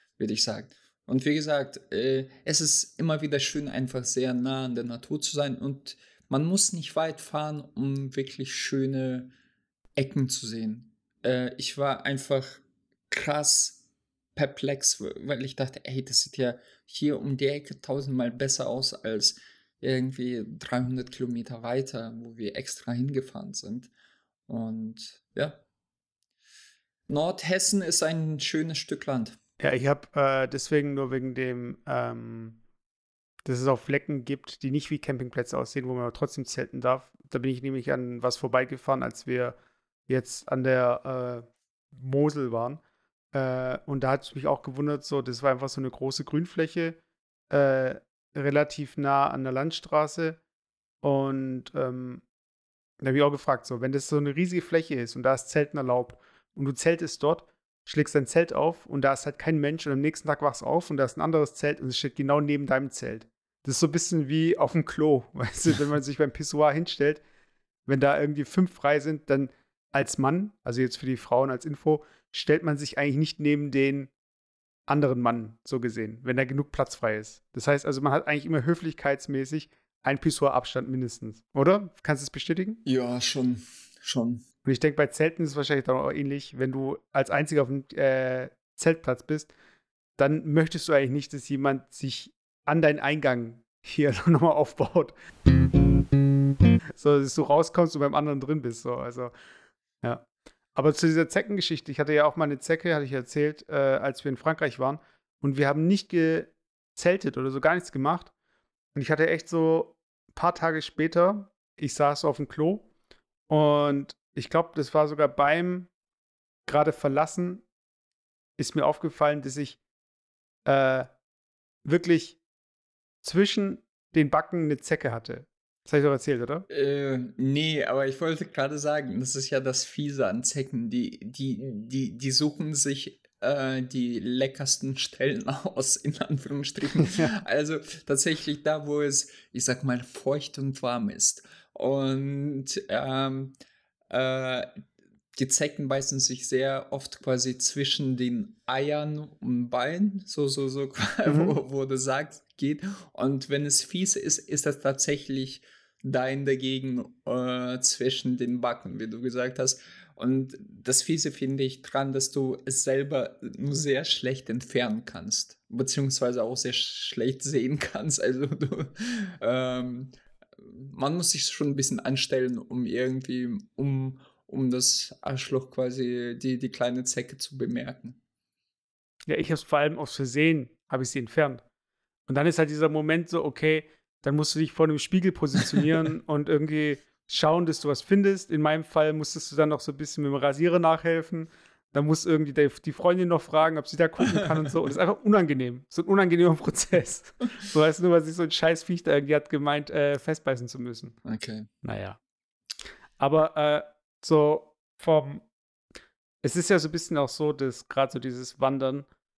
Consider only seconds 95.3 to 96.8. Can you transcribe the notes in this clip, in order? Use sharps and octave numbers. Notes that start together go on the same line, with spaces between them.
E2 C3
A#1 C#3 F3
C#3
G2 F3 A#3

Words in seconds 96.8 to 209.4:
so dass du rauskommst und beim anderen drin bist. So. Also, ja. Aber zu dieser Zeckengeschichte, ich hatte ja auch mal eine Zecke, hatte ich erzählt, äh, als wir in Frankreich waren. Und wir haben nicht gezeltet oder so gar nichts gemacht. Und ich hatte echt so ein paar Tage später, ich saß auf dem Klo und ich glaube, das war sogar beim gerade verlassen, ist mir aufgefallen, dass ich äh, wirklich zwischen den Backen eine Zecke hatte. Das habe ich doch erzählt, oder? Äh, nee, aber ich wollte gerade sagen, das ist ja das Fiese an Zecken. Die, die, die, die suchen sich äh, die leckersten Stellen aus, in Anführungsstrichen. Ja. Also tatsächlich da, wo es, ich sag mal, feucht und warm ist. Und ähm, äh, die Zecken beißen sich sehr oft quasi zwischen den Eiern und Beinen, so, so, so, mhm. wo, wo du sagst, geht. Und wenn es fies ist, ist das tatsächlich Dein dagegen äh, zwischen den Backen, wie du gesagt hast. Und das Fiese finde ich dran, dass du es selber nur sehr schlecht entfernen kannst, beziehungsweise auch sehr schlecht sehen kannst. Also du, ähm, man muss sich schon ein bisschen anstellen, um irgendwie, um, um das Arschloch quasi, die, die kleine Zecke zu bemerken. Ja, ich habe es vor allem aus Versehen, habe ich sie entfernt. Und dann ist halt dieser Moment so, okay, dann musst du dich vor einem Spiegel positionieren und irgendwie schauen, dass du was findest. In meinem Fall musstest du dann noch so ein bisschen mit dem Rasierer nachhelfen. Dann muss irgendwie die, die Freundin noch fragen, ob sie da gucken kann und so. Und das ist einfach unangenehm. So ein unangenehmer Prozess. So heißt nur, weil sich so ein scheiß Viech da irgendwie hat gemeint, äh, festbeißen zu müssen. Okay. Naja. Aber äh, so vom es ist ja so ein bisschen auch so, dass gerade so dieses Wandern